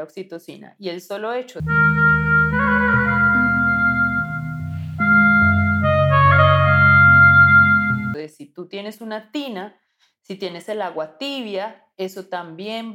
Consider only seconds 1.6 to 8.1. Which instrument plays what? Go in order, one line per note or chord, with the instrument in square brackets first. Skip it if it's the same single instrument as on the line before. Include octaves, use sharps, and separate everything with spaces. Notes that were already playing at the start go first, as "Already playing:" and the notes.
Already playing: [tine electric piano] D#2 D#3
[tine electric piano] G#3 [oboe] A#4
[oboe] A#4
[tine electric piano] D#2
[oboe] A#4
[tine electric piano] G#3 [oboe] B4
[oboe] C#5
B4
B4
A#4
[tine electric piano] B2 [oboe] B4
[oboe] F5
[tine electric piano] B3
B2
D#3
F#2
[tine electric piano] G#3 [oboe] F5
[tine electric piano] F#2
[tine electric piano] C#3 [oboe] D#5
[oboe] C#5
[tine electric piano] F#2
[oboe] F5
D#5
[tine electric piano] G#3 [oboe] F5
[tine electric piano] B3
G#3
B2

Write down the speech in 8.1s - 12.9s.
de si tú tienes una tina, si tienes el agua tibia, eso también